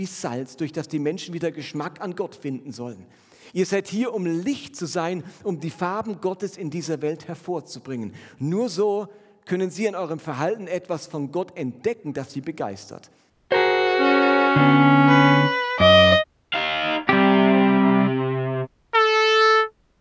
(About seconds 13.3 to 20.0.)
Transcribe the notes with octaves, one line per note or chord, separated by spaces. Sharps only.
F#4 G#4 A#4 C5
C#4
D3 B3
B4
F#2 D#5 D6
D#4 F5
C3 G3 G4
A4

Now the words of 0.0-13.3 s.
wie Salz, durch das die Menschen wieder Geschmack an Gott finden sollen. Ihr seid hier, um Licht zu sein, um die Farben Gottes in dieser Welt hervorzubringen. Nur so können sie in eurem Verhalten etwas von Gott entdecken, das sie begeistert.